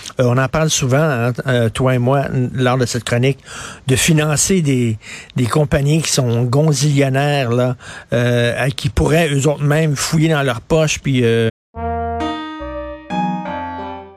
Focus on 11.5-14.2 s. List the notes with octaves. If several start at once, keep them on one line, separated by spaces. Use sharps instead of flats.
E2 A#3
D#4 G6
B1 D5
E3 F#3 B3 D#4 G#5
F2 D5
G3 G4 D5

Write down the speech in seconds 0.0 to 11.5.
euh, on en parle souvent, hein, euh, toi et moi, lors de cette chronique, de financer des, des compagnies qui sont gonzillionnaires, là, euh, qui pourraient eux autres mêmes fouiller dans leur poche, puis